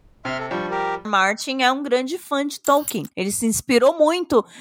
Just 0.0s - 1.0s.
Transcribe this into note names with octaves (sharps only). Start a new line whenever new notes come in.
C3 E5 C6 F6
A4
F3 G3 D4 C#6
G4 A#4